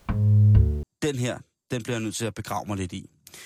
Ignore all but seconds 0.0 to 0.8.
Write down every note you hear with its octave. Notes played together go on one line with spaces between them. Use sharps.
G#2
D2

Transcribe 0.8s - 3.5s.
den her, den bliver jeg nødt til at begrave mig lidt i.